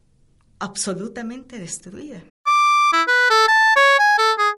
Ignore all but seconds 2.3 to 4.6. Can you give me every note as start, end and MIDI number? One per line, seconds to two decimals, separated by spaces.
2.47 2.91 86
2.93 3.02 64
3.07 3.30 71
3.30 3.46 69
3.48 3.75 81
3.76 3.94 73
3.99 4.13 80
4.18 4.32 69
4.38 4.49 68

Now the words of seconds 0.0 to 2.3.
absolutamente destruida.